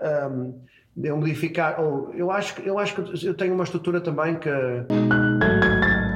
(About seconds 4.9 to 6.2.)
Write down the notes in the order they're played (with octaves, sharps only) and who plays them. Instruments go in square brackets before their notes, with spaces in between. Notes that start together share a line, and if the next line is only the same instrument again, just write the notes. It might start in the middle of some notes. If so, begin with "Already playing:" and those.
Already playing: [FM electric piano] B2 G#3 D#4
[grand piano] F#6
[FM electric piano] A1 G#2 F#3 A3 [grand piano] G#6
[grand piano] G#6
A6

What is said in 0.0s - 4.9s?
Um, eu modificar. Ou eu acho, eu acho que eu tenho uma estrutura também que.